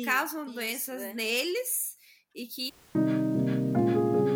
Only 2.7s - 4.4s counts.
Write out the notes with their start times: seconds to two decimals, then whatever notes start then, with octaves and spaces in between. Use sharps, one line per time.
2.95 C3 D#3 G3 D#4
3.35 C3 D#3 G3 A#3
3.74 A#2 G#3 C#4 F4
3.95 G#4
4.14 C#3 G3 C4 G#4